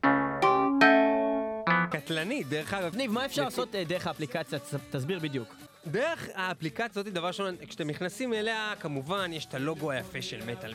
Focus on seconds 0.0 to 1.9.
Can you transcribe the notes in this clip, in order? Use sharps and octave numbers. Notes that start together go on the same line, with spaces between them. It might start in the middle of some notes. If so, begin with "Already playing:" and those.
C#2 C#3 A3 C#4
G4 C6 D7
A3 D#5 F#5 E6 G6
E3 F3 B3